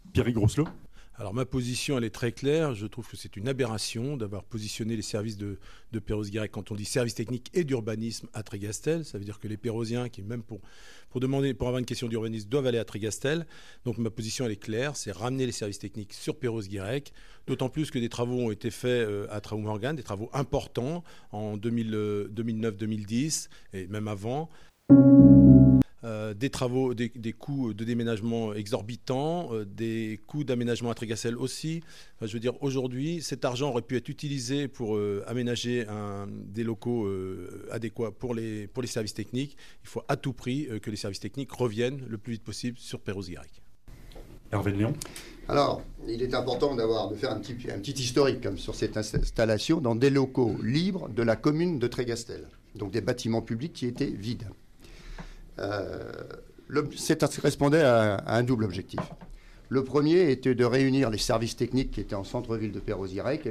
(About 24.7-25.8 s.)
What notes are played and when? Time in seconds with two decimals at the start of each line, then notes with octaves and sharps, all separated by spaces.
24.89 C3 C#4
25.19 C2
25.47 C3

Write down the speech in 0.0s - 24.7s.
Pierre Grosselot alors ma position, elle est très claire. Je trouve que c'est une aberration d'avoir positionné les services de, de Perros-Guirec quand on dit services techniques et d'urbanisme à Trégastel. Ça veut dire que les Pérosiens, qui même pour, demander, pour avoir une question d'urbanisme, doivent aller à Trégastel. Donc ma position, est claire, c'est ramener les services techniques sur Perros-Guirec. D'autant plus que des travaux ont été faits euh, à Traumorgan, des travaux importants en 2009-2010 euh, et même avant.